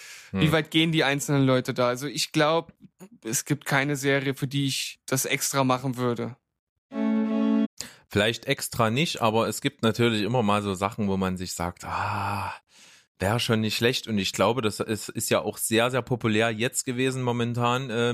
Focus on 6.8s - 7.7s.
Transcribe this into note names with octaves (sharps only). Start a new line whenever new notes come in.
A3 C#4
A3 C#4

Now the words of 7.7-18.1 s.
Vielleicht extra nicht, aber es gibt natürlich immer mal so Sachen, wo man sich sagt, ah, wäre schon nicht schlecht. Und ich glaube, das ist, ist ja auch sehr, sehr populär jetzt gewesen momentan äh,